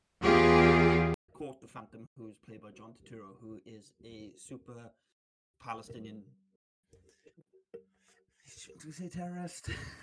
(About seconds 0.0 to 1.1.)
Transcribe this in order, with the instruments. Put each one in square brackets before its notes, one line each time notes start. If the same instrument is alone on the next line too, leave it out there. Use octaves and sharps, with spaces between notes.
[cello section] E2 F4 G4 G#4